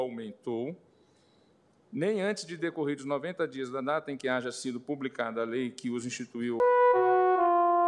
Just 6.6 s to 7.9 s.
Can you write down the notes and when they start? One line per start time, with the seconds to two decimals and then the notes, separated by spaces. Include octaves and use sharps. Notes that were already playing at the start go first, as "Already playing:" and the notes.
Already playing: B4
6.94 F#4
7.37 F4